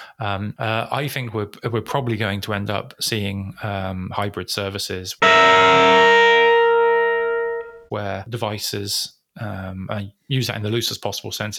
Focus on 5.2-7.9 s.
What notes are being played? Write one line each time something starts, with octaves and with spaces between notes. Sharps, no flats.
A#4 E5